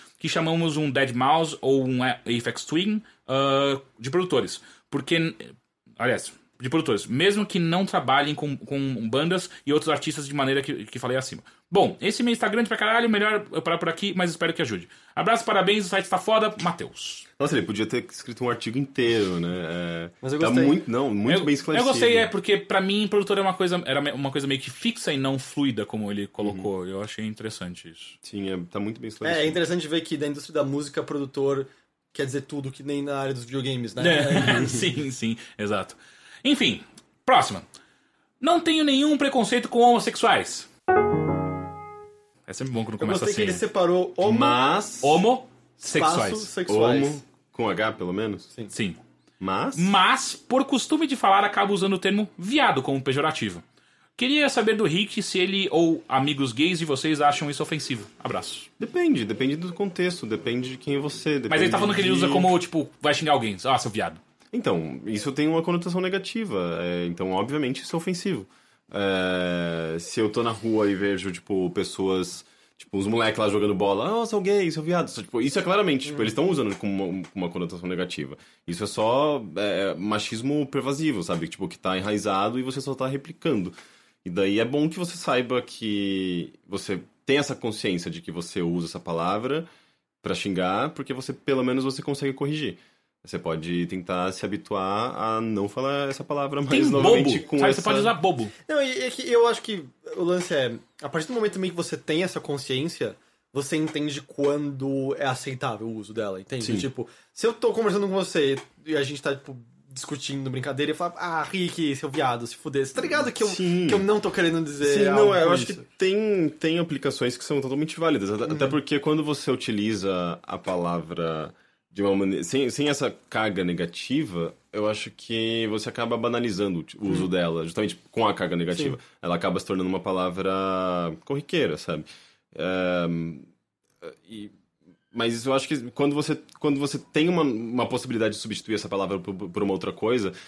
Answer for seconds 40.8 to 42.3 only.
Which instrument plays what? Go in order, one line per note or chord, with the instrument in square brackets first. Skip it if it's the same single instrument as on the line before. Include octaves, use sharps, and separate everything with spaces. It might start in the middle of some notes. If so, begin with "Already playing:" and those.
[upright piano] F#4
F#1 G#4
D#3
F#2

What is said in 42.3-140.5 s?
É sempre bom quando Eu começa gostei assim. que ele separou homo, Mas. Homossexuais. espaço, sexuais. Homo, com H pelo menos. Sim. Sim. Mas. Mas, por costume de falar, acabo usando o termo viado como pejorativo. Queria saber do Rick se ele ou amigos gays de vocês acham isso ofensivo. Abraço. Depende, depende do contexto, depende de quem é você. Mas ele tá falando que ele usa como, tipo, vai xingar alguém. Ah, seu viado. Então, isso tem uma conotação negativa. é, então, obviamente, isso é ofensivo. É, se eu tô na rua e vejo, tipo, pessoas. Tipo, os moleques lá jogando bola, ah, seu gay, seu viado. Tipo, isso é claramente, tipo, eles estão usando com uma, uma conotação negativa. Isso é só é, machismo pervasivo, sabe? Tipo, que tá enraizado e você só tá replicando. E daí é bom que você saiba que você tem essa consciência de que você usa essa palavra pra xingar, porque você, pelo menos, você consegue corrigir. Você pode tentar se habituar a não falar essa palavra mais Tem novamente bobo. com Sabe, essa... você pode usar bobo. Não, e é que eu acho que o lance é, a partir do momento também que você tem essa consciência, você entende quando é aceitável o uso dela, entende? Sim. Tipo, se eu tô conversando com você e a gente tá, tipo, discutindo brincadeira e eu falo, ah, Rick, seu viado, se fuder. Você tá ligado que eu, Sim. que eu não tô querendo dizer Sim, algo não, eu com acho que isso? tem, tem aplicações que são totalmente válidas. Até, até porque quando você utiliza a palavra de uma maneira. Sem, sem essa carga negativa, eu acho que você acaba banalizando o uso dela, justamente com a carga negativa. Ela acaba se tornando uma palavra corriqueira, sabe? É, e- mas eu acho que quando você, quando você tem uma, uma possibilidade de substituir essa palavra por, por uma outra coisa,